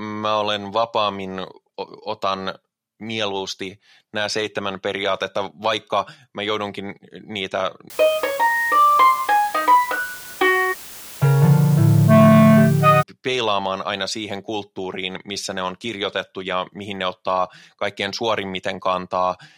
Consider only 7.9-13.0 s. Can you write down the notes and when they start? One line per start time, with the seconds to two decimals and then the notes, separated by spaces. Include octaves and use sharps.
7.99 D#5
8.23 C#5
8.40 A#5
8.72 D5
8.99 C6
9.29 G#5
9.54 D#4
9.68 B5
9.91 F#6
10.41 F#4
11.21 C#3 A#4 A#6
11.41 B2 D3 F3
11.77 A2
12.07 A3
12.57 G4
12.83 D#5 F#5 D#6